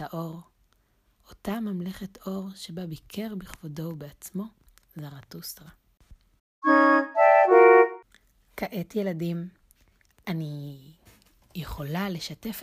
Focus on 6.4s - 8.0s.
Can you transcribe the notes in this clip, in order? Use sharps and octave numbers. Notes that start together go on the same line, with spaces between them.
C#4 D#4 C#6 G#6
D5 E5 G5 A5
F4 F#4 A#4